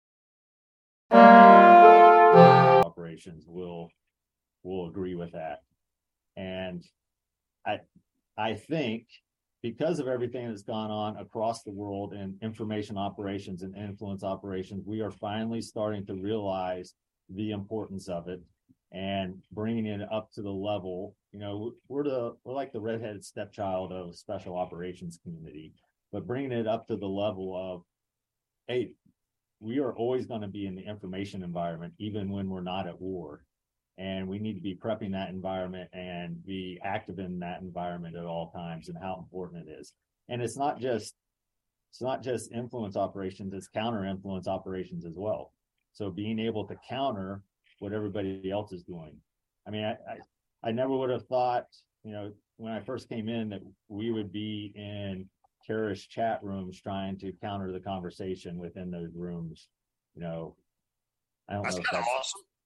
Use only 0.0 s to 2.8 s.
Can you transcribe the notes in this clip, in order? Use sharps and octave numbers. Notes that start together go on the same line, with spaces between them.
G3 G#3 A#3
F4
A4
C3 F3 G4